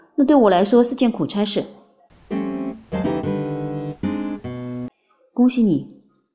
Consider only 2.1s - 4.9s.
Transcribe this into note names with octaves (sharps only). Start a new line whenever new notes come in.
F3 G3 A3 C4 C#4
D#2 F#3 G#3 C5 F5 A5
D2 C#3 E3 D#4 E4 G4
D3 D#3 G3 B4
G#3 C4 D4 D#4
B2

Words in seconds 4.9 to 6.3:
恭喜你，